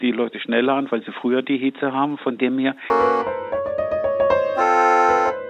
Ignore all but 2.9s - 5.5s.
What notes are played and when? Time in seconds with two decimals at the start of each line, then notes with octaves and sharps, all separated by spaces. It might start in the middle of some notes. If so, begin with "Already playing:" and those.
Already playing: A#3 C#4 F#4 A4 A#4
3.00 B4
3.27 C5
3.52 C#5
3.66 D5
3.78 D#5
3.91 D#5
4.04 C#5
4.20 C#5
4.30 C5
4.56 C4 F4 A4
5.09 B4
5.26 C5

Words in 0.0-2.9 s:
die Leute schneller an, weil sie früher die Hitze haben. Von dem her